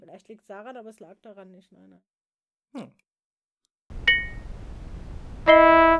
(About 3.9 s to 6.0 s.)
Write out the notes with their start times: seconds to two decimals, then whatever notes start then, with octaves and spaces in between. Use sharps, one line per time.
4.08 A#6 C#7 F#7
5.48 E4 D#5 C7 G7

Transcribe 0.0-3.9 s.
Vielleicht liegt es daran, aber es lag daran nicht, nein, nein. Hm.